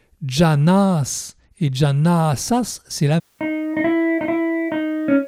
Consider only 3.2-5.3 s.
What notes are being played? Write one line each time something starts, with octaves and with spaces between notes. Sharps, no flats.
D#4
D#4
E4
D#4
E4
D#4
C#4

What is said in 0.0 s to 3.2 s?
Janas et Janasas, c'est la